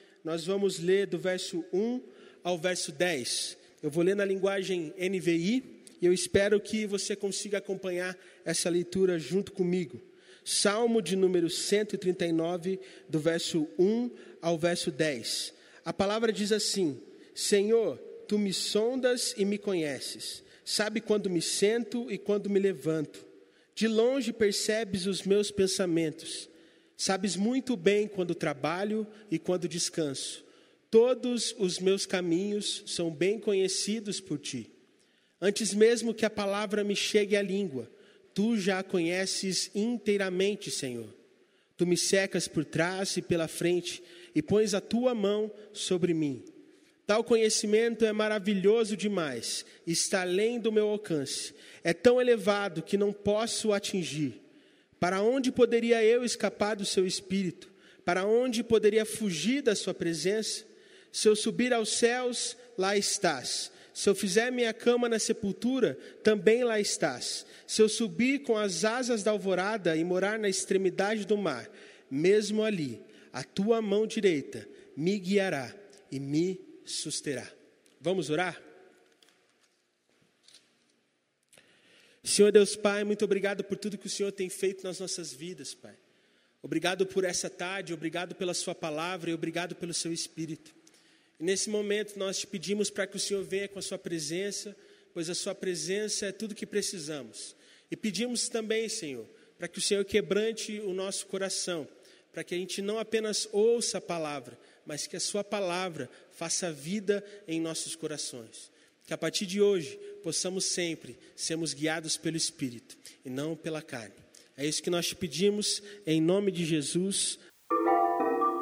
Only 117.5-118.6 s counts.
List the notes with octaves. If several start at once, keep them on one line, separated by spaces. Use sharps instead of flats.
E4 G4 A4 B4 D6
F4 B4 D#5 F5 G5 B5
C#4 D#4 F4 G#4 A#4 E5
F4 D6